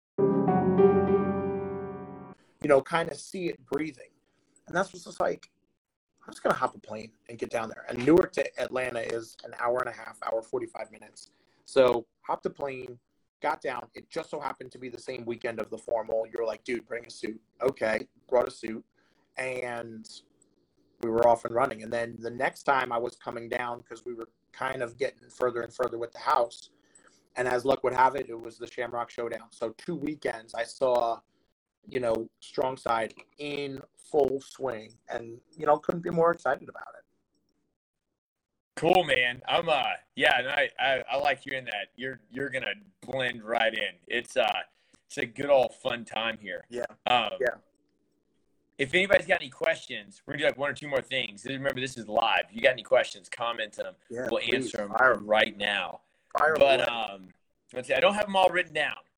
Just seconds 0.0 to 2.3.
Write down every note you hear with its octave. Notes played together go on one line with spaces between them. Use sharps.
C#3 F3 G3 G#3 G4
F#3 F#4
G3 G4
G3 G4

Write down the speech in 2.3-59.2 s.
you know, kind of see it breathing. And that's what's just like, I'm just going to hop a plane and get down there. And Newark to Atlanta is an hour and a half, hour, 45 minutes. So hopped a plane, got down. It just so happened to be the same weekend of the formal. You're like, dude, bring a suit. Okay, brought a suit, and we were off and running. And then the next time I was coming down because we were kind of getting further and further with the house. And as luck would have it, it was the Shamrock Showdown. So two weekends I saw, you know, Strong Side in full swing, and you know, couldn't be more excited about it. Cool, man. I'm uh yeah, and I, I, I like hearing that. You're you're gonna blend right in. It's uh it's a good old fun time here. Yeah. Um, yeah. If anybody's got any questions, we're gonna do like one or two more things. Remember, this is live. If you got any questions, comment them. Yeah, we'll please, answer them fire. right now. Fire but um, let's see. I don't have them all written down,